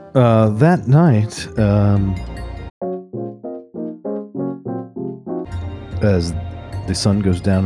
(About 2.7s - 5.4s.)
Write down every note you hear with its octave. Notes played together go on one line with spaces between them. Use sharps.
F#3 C#4 F#4 C#5 F5
A#2 G#3 C#4 F4 C5
C4 F4 A#4 D#5
F3 A#3 D#4
G#3 C#4 G#4 C5 D#5
C#3 F#3 A#3 C#4
A#2 F#3 C4
C3 F3 G#3
F3 C4 D#4 F#4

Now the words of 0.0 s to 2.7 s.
uh, that night, um,